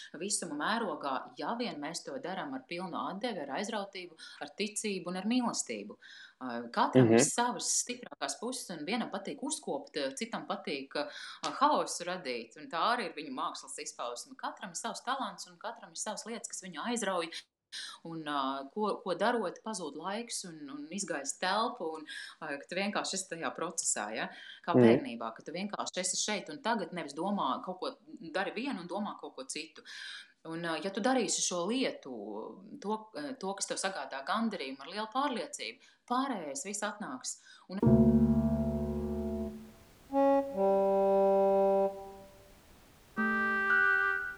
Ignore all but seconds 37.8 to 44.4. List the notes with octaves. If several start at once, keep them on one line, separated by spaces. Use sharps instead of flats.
D2 A#3
C#4
G3
A3 G4
F6 F#6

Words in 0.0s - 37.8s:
visuma mērogā, ja vien mēs to darām ar pilnu atdevi, ar aizrautību, ar ticību un ar mīlestību. Katram mm -hmm. ir savas stiprākās puses, un vienam patīk uzkopt, citam patīk uh, haosu radīt. Tā arī ir viņa mākslas izpausme. Katram ir savs talants, un katram ir savas lietas, kas viņu aizrauja. Un, uh, ko, ko darot, pazūd laiks un, un izgaisa telpu, un uh, tu vienkārši esi tajā procesā, ja? kā mm. bērnībā, ka tu vienkārši esi šeit un tagad nevis domā kaut ko, dari vienu un domā kaut ko citu. Un, ja tu darīsi šo lietu, to, to kas tev sagādā gandarījumu ar lielu pārliecību, pārējais viss atnāks. Un